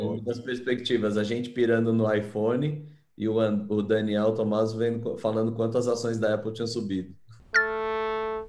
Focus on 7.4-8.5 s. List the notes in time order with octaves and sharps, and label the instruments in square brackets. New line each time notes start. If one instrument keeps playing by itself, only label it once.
[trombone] A3 [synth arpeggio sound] F6 A6